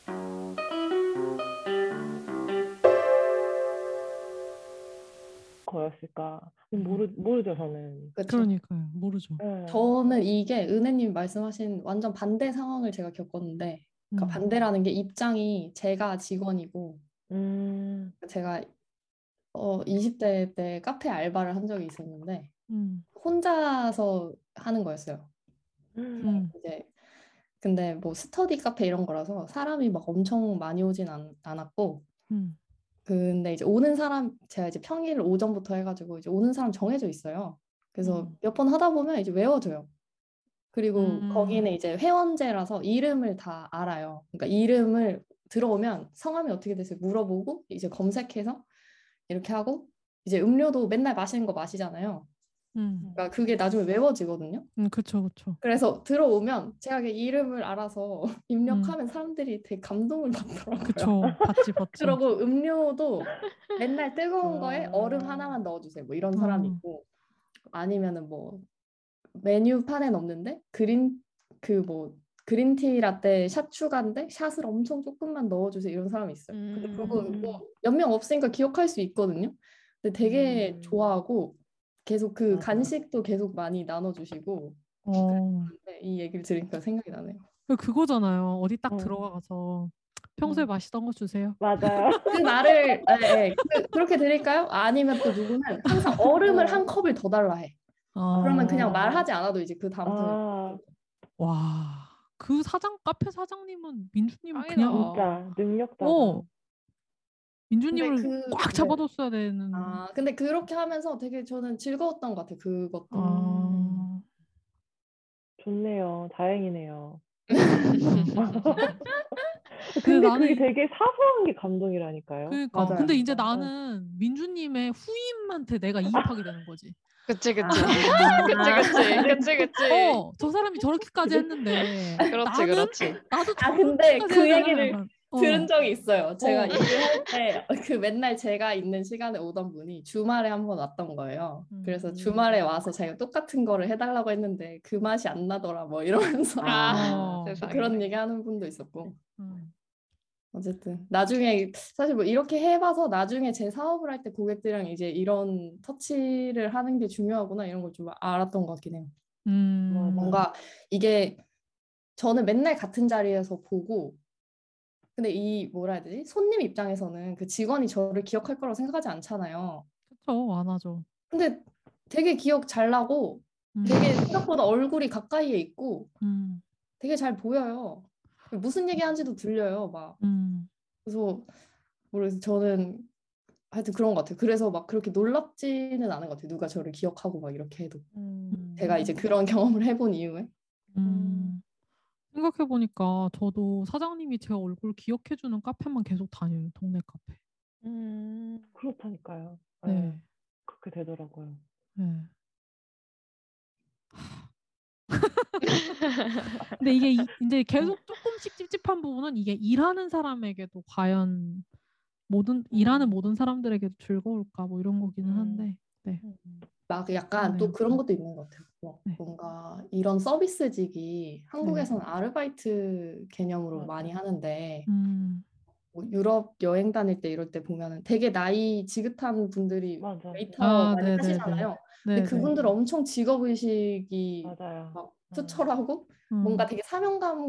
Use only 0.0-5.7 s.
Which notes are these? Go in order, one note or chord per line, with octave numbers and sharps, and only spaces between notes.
F#2
D#5
E4
F#4
C3
D#5
G3
D2
C2
G3
F#4 G#4 C5 D5 E5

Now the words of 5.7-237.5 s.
거였을까? 모르, 모르죠, 저는. 그쵸. 그러니까요. 모르죠. 네. 저는 이게 은혜님 말씀하신 완전 반대 상황을 제가 겪었는데, 그러니까 음. 반대라는 게 입장이 제가 직원이고, 음, 제가 어, 20대 때 카페 알바를 한 적이 있었는데, 음. 혼자서 하는 거였어요. 음, 음. 이제 근데 뭐 스터디 카페 이런 거라서 사람이 막 엄청 많이 오진 않, 않았고, 음. 근데 이제 오는 사람 제가 이제 평일 오전부터 해가지고 이제 오는 사람 정해져 있어요. 그래서 음. 몇번 하다 보면 이제 외워져요. 그리고 음. 거기는 이제 회원제라서 이름을 다 알아요. 그러니까 이름을 들어오면 성함이 어떻게 되세요? 물어보고 이제 검색해서 이렇게 하고 이제 음료도 맨날 마시는 거 마시잖아요. 음. 그러니까 그게 나중에 외워지거든요. 음, 그쵸, 그쵸. 그래서 들어오면 제가 그 이름을 알아서 입력하면 사람들이 되게 감동을 받더라고요. 그쵸. 봤지, 봤지. 그러고 음료도 맨날 뜨거운 거에 아. 얼음 하나만 넣어주세요. 뭐 이런 사람이 어. 있고 아니면은 뭐 메뉴판엔 없는데 그린 그뭐 그린티 라떼 샷 추가인데 샷을 엄청 조금만 넣어주세요. 이런 사람이 있어요. 근데 그거 음. 뭐몇 명 없으니까 기억할 수 있거든요. 근데 되게 음. 좋아하고 계속 그 맞아. 간식도 계속 많이 나눠주시고 어. 네, 이 얘기를 들으니까 생각이 나네요. 그- 그거잖아요. 어디 딱 어. 들어가서 평소에 음. 마시던 거 주세요. 맞아요. 그 말을 네, 네. 그, 렇게 드릴까요? 아니면 또 누구는 항상 얼음을 어. 한 컵을 더 달라 해. 아. 그러면 그냥 말하지 않아도 이제 그 다음부터 아, 와. 그 사장, 카페 사장님은 짱이다. 그냥, 진짜 능력자다. 어. 민주님을 그- 꽉 네. 잡아뒀어야 되는. 아 근데 그렇게 하면서 되게 저는 즐거웠던 것 같아요. 그것도. 아. 좋네요. 다행이네요. 그 근데 나는 그게 되게 사소한 게 감동이라니까요. 그러니까 맞아요. 근데 이제. 나는 민주님의 후임한테 내가 이입하게 되는 거지. 그치 그치 아. 그치 그치 그치 그치 어, 저 사람이 저렇게까지 했는데 그렇지 나는 그렇지 나도 아, 근데 그? 얘기를. 어. 들은 적이 있어요. 제가 어. 일을 할때 그 맨날 제가 있는 시간에 오던 분이 주말에 한번 왔던 거예요. 그래서 음. 주말에 와서 자기가 똑같은 거를 해달라고 했는데 그 맛이 안 나더라 뭐 이러면서 아 어. 그런 얘기 하는 분도 있었고 음. 어쨌든 나중에 사실 뭐 이렇게 해봐서 나중에 제 사업을 할때 고객들이랑 이제 이런 터치를 하는 게 중요하구나 이런 걸좀 알았던 것 같긴 해요. 음. 뭔가 이게 저는 맨날 같은 자리에서 보고 근데 이 뭐라 해야 되지? 손님 입장에서는 그 직원이 저를 기억할 거라고 생각하지 않잖아요. 그쵸 안 하죠. 근데 되게 기억 잘 나고 음. 되게 생각보다 얼굴이 가까이에 있고 음. 되게 잘 보여요. 무슨 얘기하는지도 들려요. 막 음. 그래서 모르겠어요. 저는 하여튼 그런 것 같아요. 그래서 막 그렇게 놀랍지는 않은 것 같아요. 누가 저를 기억하고 막 이렇게 해도. 음. 제가 이제 그런 경험을 해본 이후에. 음. 생각해 보니까 저도 사장님이 제 얼굴 기억해 주는 카페만 계속 다녀요. 동네 카페. 음. 그렇다니까요. 네. 네. 그렇게 되더라고요. 네. 근데 이게 이, 이제 계속 조금씩 찝찝한 부분은 이게 일하는 사람에게도 과연 모든 일하는 모든 사람들에게도 즐거울까 뭐 이런 거기는 음. 한데 네. 막 약간 그러네요. 또 그런 것도 있는 것 같아요. 뭐 네. 뭔가 이런 서비스직이 한국에서는 아르바이트 개념으로. 많이 하는데 음, 뭐 유럽 여행 다닐 때 이럴 때 보면은 되게 나이 지긋한 분들이 맞아. 웨이터 아, 많이 네네네. 하시잖아요. 네, 근데 네. 그분들 엄청 직업 의식이 맞아요. 막 음. 투철하고 음, 뭔가 되게 사명감